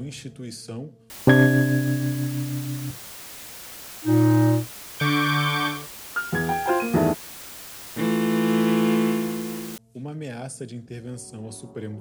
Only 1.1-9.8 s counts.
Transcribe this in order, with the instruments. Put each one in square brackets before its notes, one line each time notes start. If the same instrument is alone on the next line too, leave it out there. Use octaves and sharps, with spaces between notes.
[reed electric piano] C3 D4 G#6
[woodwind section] A#2 D#4
[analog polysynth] D3 C#6 D6 G6
[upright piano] F6
E2 G#6
G5
F4 C5 G5
A#3 D#7
E2 G2 D#3 A3 D4 E4
[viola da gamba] E3 A3 F4